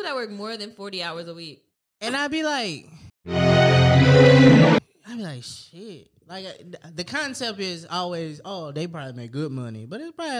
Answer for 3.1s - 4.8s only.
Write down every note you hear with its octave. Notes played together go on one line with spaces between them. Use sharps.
F2 C3 D#5 F#5
C#3 C4 B4 B5
D#3 E3 A3 A#3 D4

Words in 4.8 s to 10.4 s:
I'd be like, shit. Like uh, the concept is always, oh, they probably make good money, but it's probably